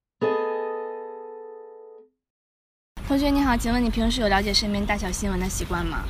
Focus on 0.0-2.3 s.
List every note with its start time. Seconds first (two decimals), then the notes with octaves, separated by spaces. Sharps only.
0.21 B3 G#4 A4 D#5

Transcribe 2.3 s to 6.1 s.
同学你好，请问你平时有了解身边大小新闻的习惯吗？